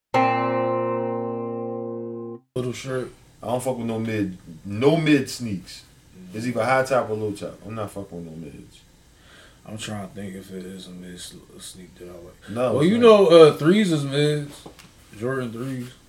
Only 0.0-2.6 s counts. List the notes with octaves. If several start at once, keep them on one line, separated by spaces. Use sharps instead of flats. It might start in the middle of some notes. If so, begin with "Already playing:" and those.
A#2 C4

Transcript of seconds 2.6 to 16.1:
little shirt. I don't fuck with no mid. No mid sneaks. It's either high top or low top. I'm not fucking with no mids. I'm trying to think if it is a mid sneak that I like. No. well, you not. know, uh, threes is mids. Jordan threes.